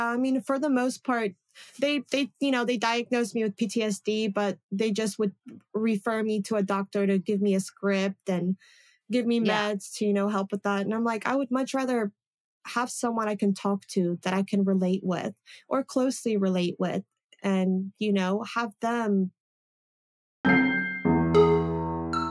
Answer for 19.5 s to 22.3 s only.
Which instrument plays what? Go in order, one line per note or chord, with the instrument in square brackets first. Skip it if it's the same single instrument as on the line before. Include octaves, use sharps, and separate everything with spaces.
[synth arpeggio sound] D3 F#3 C4 [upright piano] G6 C7
[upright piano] E2
[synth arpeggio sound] G#4
E6